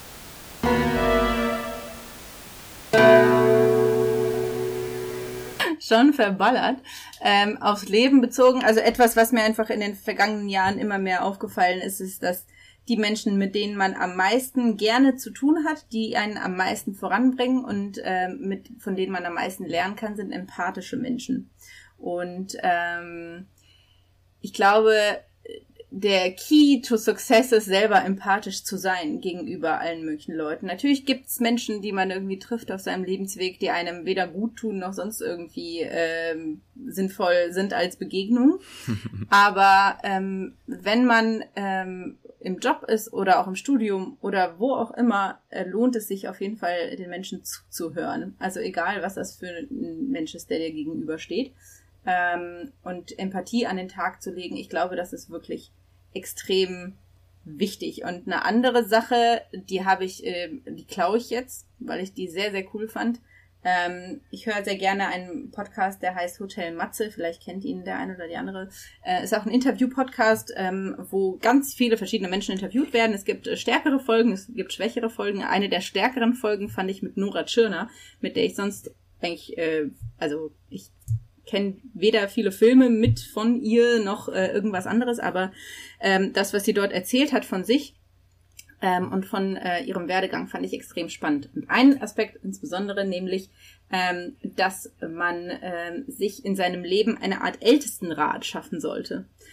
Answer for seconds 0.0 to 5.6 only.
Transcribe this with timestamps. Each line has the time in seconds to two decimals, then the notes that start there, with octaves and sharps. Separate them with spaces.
0.63 D#1 B2 A#3 B3
0.96 G1 D5 E5
2.93 B2 A3